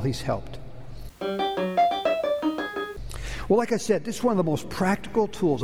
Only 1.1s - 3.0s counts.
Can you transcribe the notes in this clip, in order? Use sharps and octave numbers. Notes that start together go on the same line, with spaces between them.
G3
G4
F#3
F5
G4
E5
D5
D#4
G#4
G#4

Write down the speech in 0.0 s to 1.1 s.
he's helped.